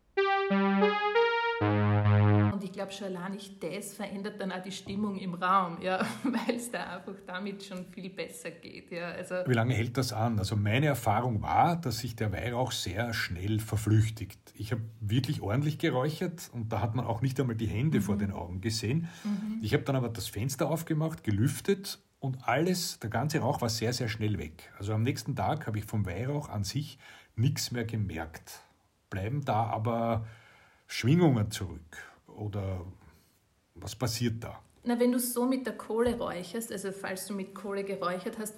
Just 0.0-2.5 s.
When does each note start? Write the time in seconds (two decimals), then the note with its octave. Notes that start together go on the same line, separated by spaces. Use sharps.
0.17 G4
0.50 G3
0.81 G#4
1.15 A#4
1.61 G#2
2.04 G#2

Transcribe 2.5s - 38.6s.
Und ich glaube, schon allein nicht das verändert dann auch die Stimmung im Raum, ja? weil es da einfach damit schon viel besser geht. Ja? Also Wie lange hält das an? Also meine Erfahrung war, dass sich der Weihrauch sehr schnell verflüchtigt. Ich habe wirklich ordentlich geräuchert und da hat man auch nicht einmal die Hände mhm. vor den Augen gesehen. Mhm. Ich habe dann aber das Fenster aufgemacht, gelüftet und alles, der ganze Rauch war sehr, sehr schnell weg. Also am nächsten Tag habe ich vom Weihrauch an sich nichts mehr gemerkt. Bleiben da aber Schwingungen zurück? Oder was passiert da? Na, wenn du so mit der Kohle räucherst, also falls du mit Kohle geräuchert hast,